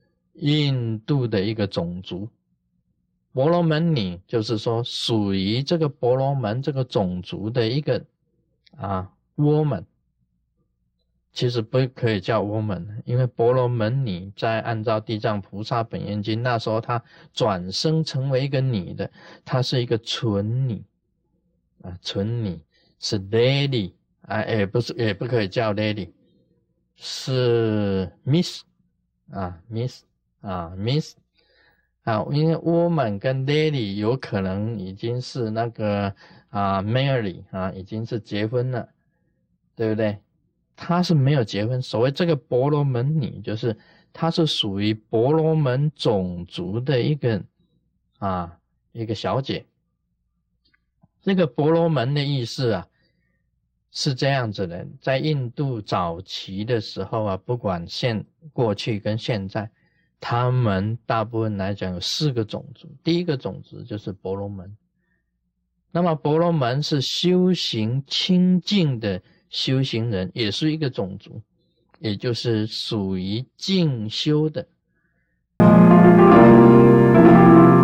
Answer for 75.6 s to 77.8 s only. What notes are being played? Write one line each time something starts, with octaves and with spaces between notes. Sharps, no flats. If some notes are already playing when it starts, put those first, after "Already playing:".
Already playing: A#2 F3 G#3
F4
F4
G4
E4
C3 G3 A#3 F4
C3 F3 A#3 E4
F4
G4
E4
F4